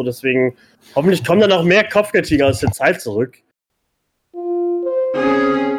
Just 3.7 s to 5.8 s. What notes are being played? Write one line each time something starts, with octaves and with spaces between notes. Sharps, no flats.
F4
C5
C4 C#4 G#4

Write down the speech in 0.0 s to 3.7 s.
deswegen hoffentlich kommen dann auch mehr Kopfgeldtiger aus der Zeit zurück.